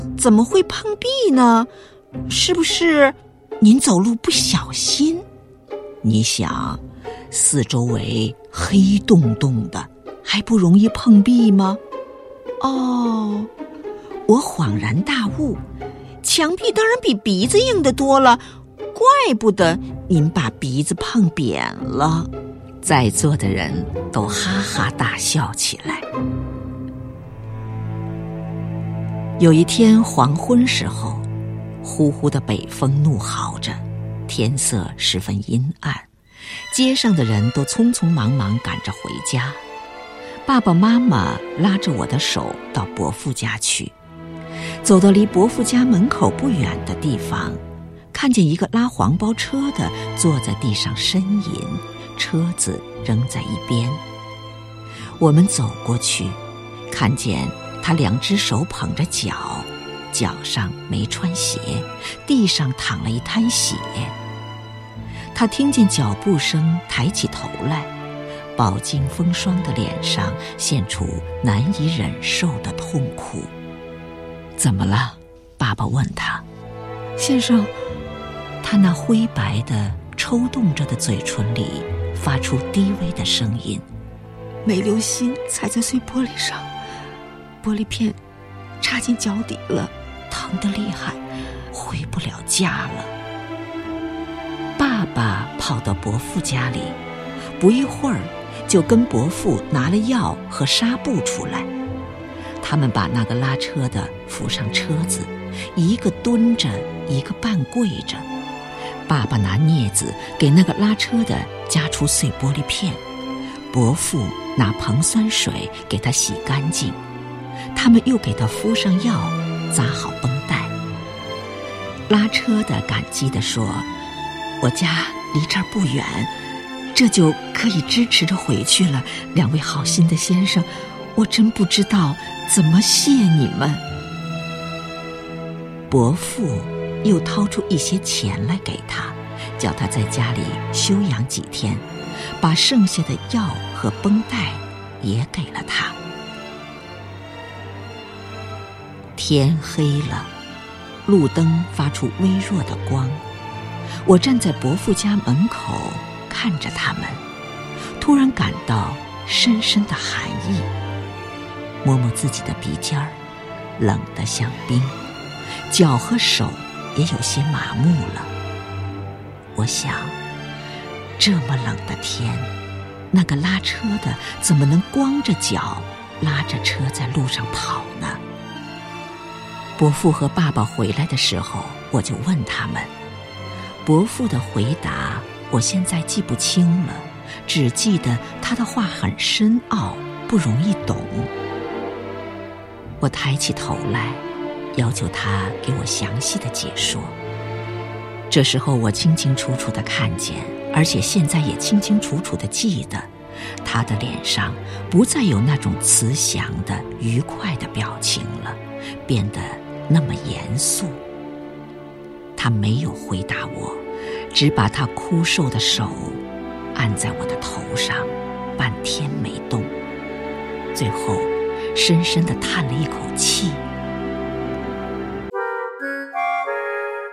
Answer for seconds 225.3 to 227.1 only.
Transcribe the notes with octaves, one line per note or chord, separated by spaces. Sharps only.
G4 A#4 B4
C#4 F#6 G#6
F5 G5 C#6 D6
G#4 A#4 C#5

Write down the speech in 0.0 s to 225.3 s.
怎么会碰壁呢？是不是您走路不小心？你想，四周围黑洞洞的，还不容易碰壁吗？哦，我恍然大悟，墙壁当然比鼻子硬的多了。怪不得您把鼻子碰扁了，在座的人都哈哈大笑起来。有一天黄昏时候，呼呼的北风怒号着，天色十分阴暗，街上的人都匆匆忙忙赶着回家。爸爸妈妈拉着我的手到伯父家去，走到离伯父家门口不远的地方。看见一个拉黄包车的坐在地上呻吟，车子扔在一边。我们走过去，看见他两只手捧着脚，脚上没穿鞋，地上淌了一滩血。他听见脚步声，抬起头来，饱经风霜的脸上现出难以忍受的痛苦。怎么了？爸爸问他。先生，他那灰白的、抽动着的嘴唇里发出低微的声音。没留心踩在碎玻璃上，玻璃片插进脚底了，疼得厉害，回不了家了。爸爸跑到伯父家里，不一会儿就跟伯父拿了药和纱布出来。他们把那个拉车的扶上车子，一个蹲着，一个半跪着。爸爸拿镊子给那个拉车的夹出碎玻璃片，伯父。拿硼酸水给他洗干净，他们又给他敷上药，扎好绷带。拉车的感激地说：“我家离这儿不远，这就可以支持着回去了。两位好心的先生，我真不知道怎么谢你们。”伯父又掏出一些钱来给他，叫他在家里休养几天。把剩下的药和绷带也给了他。天黑了，路灯发出微弱的光。我站在伯父家门口看着他们，突然感到深深的寒意。摸摸自己的鼻尖儿，冷得像冰，脚和手也有些麻木了。我想。这么冷的天，那个拉车的怎么能光着脚拉着车在路上跑呢？伯父和爸爸回来的时候，我就问他们。伯父的回答我现在记不清了，只记得他的话很深奥，不容易懂。我抬起头来，要求他给我详细的解说。这时候，我清清楚楚的看见。而且现在也清清楚楚的记得，他的脸上不再有那种慈祥的、愉快的表情了，变得那么严肃。他没有回答我，只把他枯瘦的手按在我的头上，半天没动，最后深深的叹了一口气。